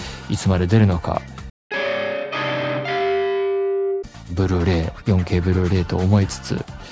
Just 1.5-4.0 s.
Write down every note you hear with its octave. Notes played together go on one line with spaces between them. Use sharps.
G#4 C#5 D5
C3 D4 D#4 G#4 D5 D#5
G4 F5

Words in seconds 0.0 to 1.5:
いつまで出るのか